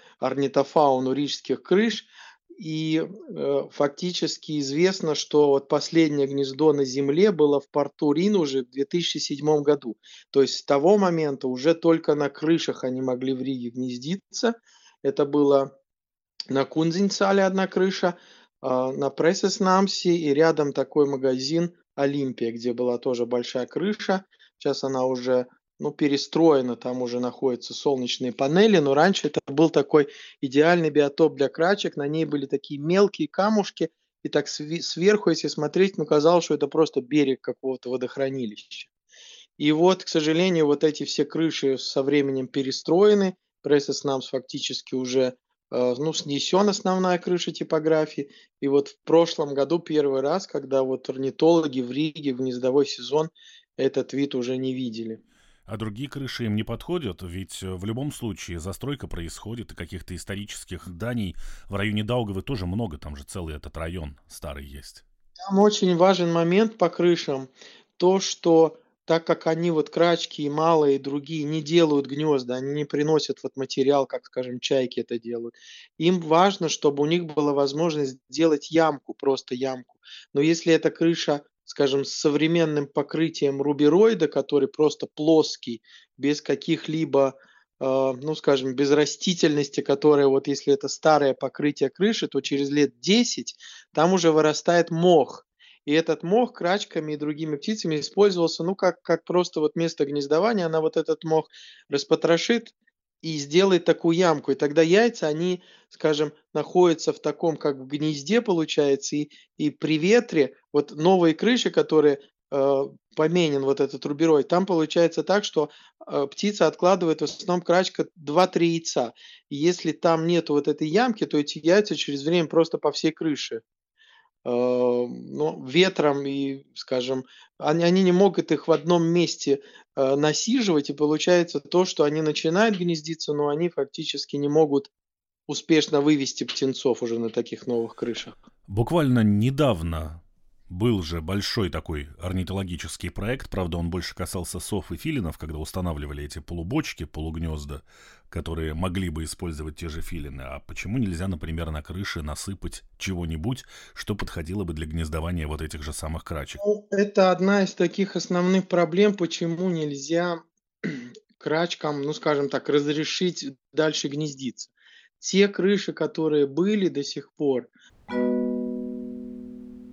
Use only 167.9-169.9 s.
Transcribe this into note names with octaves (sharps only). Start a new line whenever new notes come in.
G#3 B3 F#4 B4 D#5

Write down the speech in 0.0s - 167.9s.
орнитофауну рижских крыш, и э, фактически известно, что вот последнее гнездо на Земле было в порту Рин уже в 2007 году. То есть с того момента уже только на крышах они могли в Риге гнездиться. Это было на Кунзенцале одна крыша, на Прессеснамсе и рядом такой магазин Олимпия, где была тоже большая крыша. Сейчас она уже ну, перестроена, там уже находятся солнечные панели, но раньше это был такой идеальный биотоп для крачек, на ней были такие мелкие камушки, и так сверху, если смотреть, ну, казалось, что это просто берег какого-то водохранилища. И вот, к сожалению, вот эти все крыши со временем перестроены, Прессеснамс фактически уже ну, снесен основная крыша типографии. И вот в прошлом году первый раз, когда вот орнитологи в Риге в гнездовой сезон этот вид уже не видели. А другие крыши им не подходят, ведь в любом случае застройка происходит, и каких-то исторических зданий в районе Даугавы тоже много, там же целый этот район старый есть. Там очень важен момент по крышам, то, что так как они вот крачки и малые и другие не делают гнезда, они не приносят вот материал, как, скажем, чайки это делают. Им важно, чтобы у них была возможность сделать ямку, просто ямку. Но если эта крыша, скажем, с современным покрытием рубероида, который просто плоский, без каких-либо э, ну, скажем, без растительности, которая вот если это старое покрытие крыши, то через лет 10 там уже вырастает мох. И этот мох крачками и другими птицами использовался, ну, как, как просто вот место гнездования. Она вот этот мох распотрошит и сделает такую ямку. И тогда яйца, они, скажем, находятся в таком, как в гнезде получается, и, и при ветре, вот новые крыши, которые э, поменен вот этот руберой, там получается так, что э, птица откладывает в основном крачка 2-3 яйца. И если там нет вот этой ямки, то эти яйца через время просто по всей крыше ну, ветром и, скажем, они, они не могут их в одном месте э, насиживать, и получается то, что они начинают гнездиться, но они фактически не могут успешно вывести птенцов уже на таких новых крышах. Буквально недавно был же большой такой орнитологический проект, правда, он больше касался сов и филинов, когда устанавливали эти полубочки, полугнезда, которые могли бы использовать те же филины. А почему нельзя, например, на крыше насыпать чего-нибудь, что подходило бы для гнездования вот этих же самых крачек? Ну, это одна из таких основных проблем, почему нельзя крачкам, ну, скажем так, разрешить дальше гнездиться. Те крыши, которые были до сих пор,